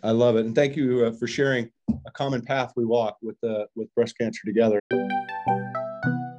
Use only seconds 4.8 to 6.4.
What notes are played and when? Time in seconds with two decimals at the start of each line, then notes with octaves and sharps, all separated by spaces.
4.91 B2 G3 B3 G5
5.10 G5
5.29 A5
5.47 B2 G3 B3 G5
5.75 E5
6.03 C3 E3 B3 F#5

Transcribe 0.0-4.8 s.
I love it, and thank you uh, for sharing a common path we walk with uh, with breast cancer together.